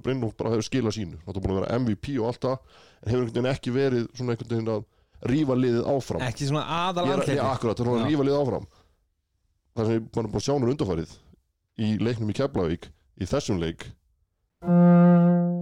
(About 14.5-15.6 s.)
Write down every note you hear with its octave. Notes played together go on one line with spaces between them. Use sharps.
F3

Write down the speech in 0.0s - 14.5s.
brinn og bara hefur skilað sínu. Það er búin að vera MVP og allt það en hefur einhvern veginn ekki verið svona einhvern veginn að rífa liðið áfram. Ekki svona aðal akkurat, það er að rífa liðið áfram það sem ég bara búin að sjá hann undarfærið í leiknum í Keflavík í þessum leik